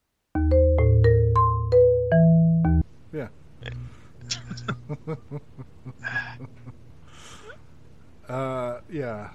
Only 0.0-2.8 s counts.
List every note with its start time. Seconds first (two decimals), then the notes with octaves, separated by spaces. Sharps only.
0.35 D#2
0.51 C5
0.79 A2
1.04 A#4
1.36 C6
1.72 B4
2.12 E3
2.65 D#2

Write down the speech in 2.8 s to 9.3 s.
yeah. uh, yeah.